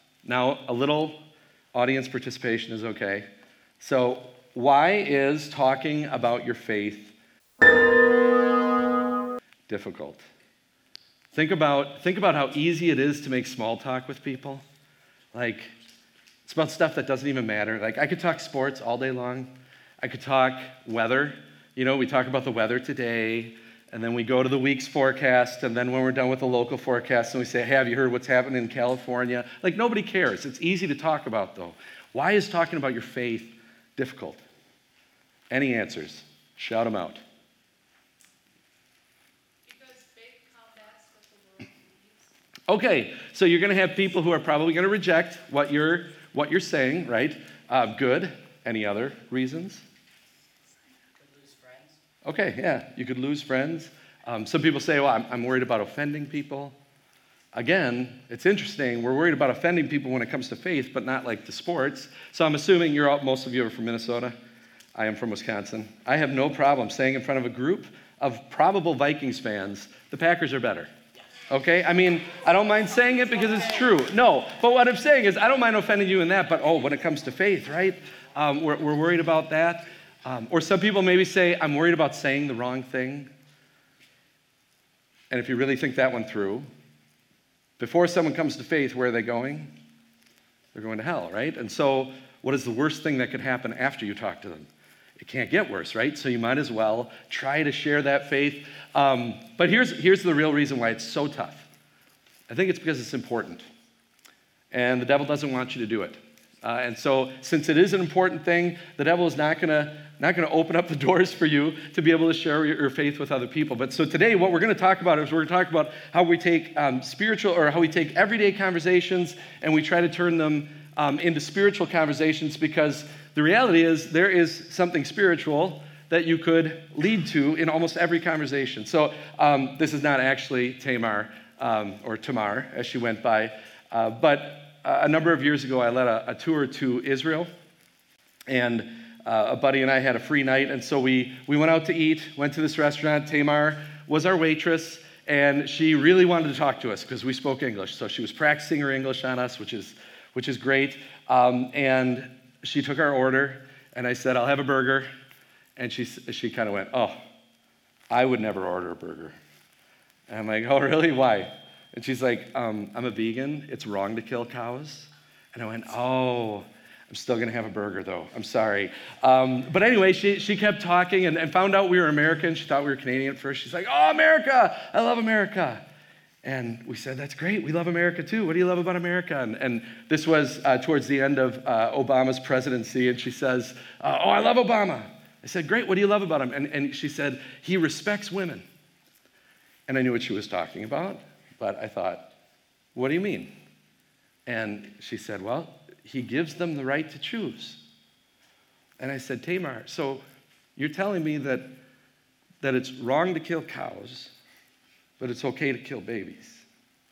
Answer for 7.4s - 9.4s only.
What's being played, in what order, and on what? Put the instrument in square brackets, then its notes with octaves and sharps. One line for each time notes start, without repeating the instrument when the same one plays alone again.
[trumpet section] G#3 [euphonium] B3 [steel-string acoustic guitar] A#4 B4 [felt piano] A6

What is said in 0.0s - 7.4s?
now a little audience participation is okay. So, why is talking about your faith